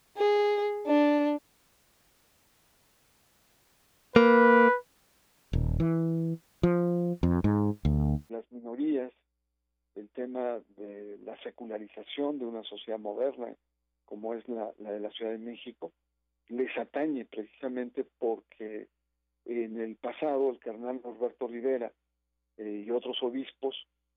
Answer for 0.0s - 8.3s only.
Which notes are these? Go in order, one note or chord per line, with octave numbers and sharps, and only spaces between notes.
G#4
D4
A#3 B4
D#1
E3
F3
F2
G#2
D2